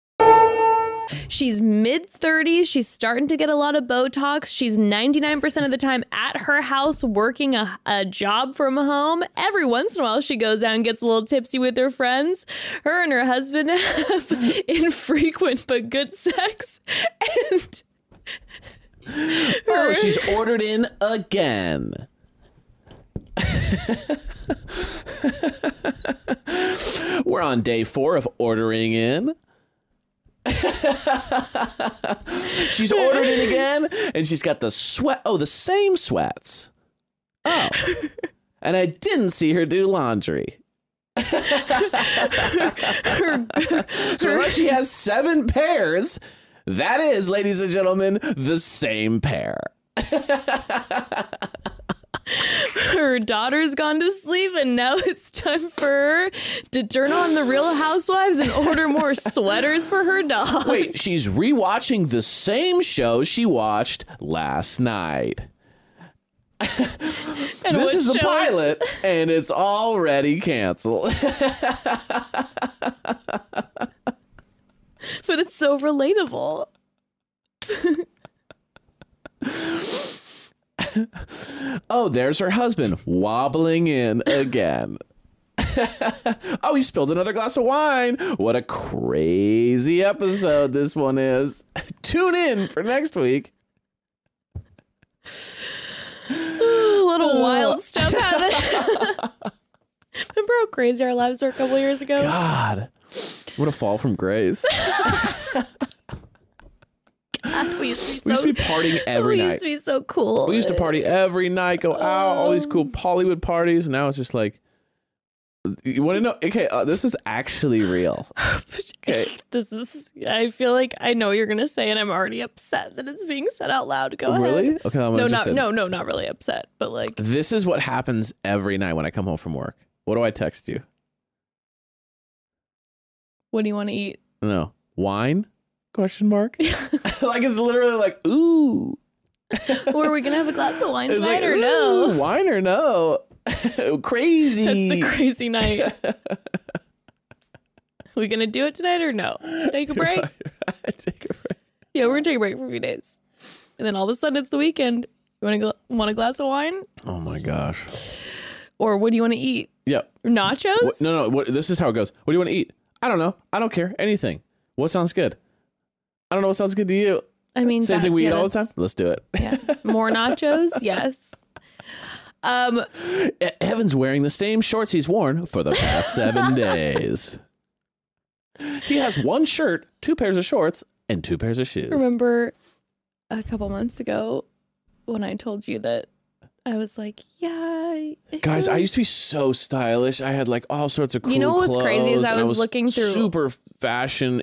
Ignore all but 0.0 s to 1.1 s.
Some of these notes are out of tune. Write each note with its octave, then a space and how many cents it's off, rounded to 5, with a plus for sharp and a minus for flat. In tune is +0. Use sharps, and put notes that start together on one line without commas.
A4 +30